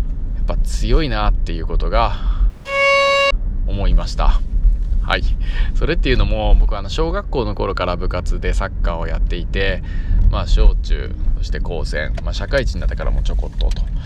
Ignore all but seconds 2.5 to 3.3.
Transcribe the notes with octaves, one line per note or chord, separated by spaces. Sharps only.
C#5